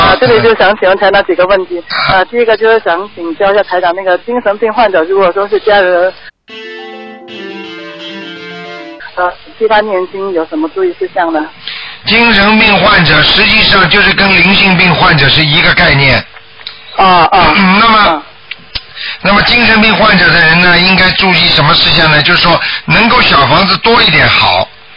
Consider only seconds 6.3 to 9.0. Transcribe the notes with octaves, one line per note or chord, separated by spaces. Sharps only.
A3 B3
F4
G5
C5
B3
F4
A3
G3 E4
G3 A4
F3 E4
F3 D5
E3 E4
F3
G3 A4
F3 D4
F3 A4
F3 F5
F3 D5
E3 D4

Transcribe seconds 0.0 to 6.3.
啊，这里就想请问台长几个问题。啊，第一个就是想请教一下台长，那个精神病患者，如果说是家人